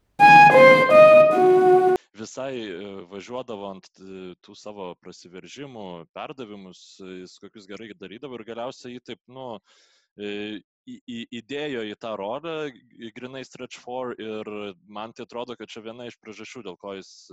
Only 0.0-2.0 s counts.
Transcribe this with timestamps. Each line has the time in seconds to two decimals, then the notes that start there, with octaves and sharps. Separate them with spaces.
0.21 G#5
0.53 C5
0.93 D#5
1.33 F#4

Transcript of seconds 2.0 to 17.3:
visai e, važiuodavo ant e, tų savo prasiveržimų, perdavimus, jis kokius gerai darydavo ir galiausiai jį taip, nu, į, į, įdėjo į tą rolę, grinai stretch for ir man tai atrodo, kad čia viena iš priežasčių, dėl ko jis